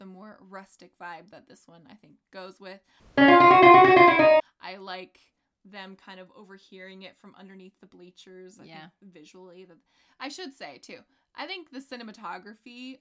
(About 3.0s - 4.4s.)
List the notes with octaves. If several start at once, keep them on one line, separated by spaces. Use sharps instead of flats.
C#4
F4
F4
F#4
F4
F#4
F#4
F4
E4
D#4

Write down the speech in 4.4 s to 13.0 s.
I like them kind of overhearing it from underneath the bleachers I Yeah. visually that I should say too I think the cinematography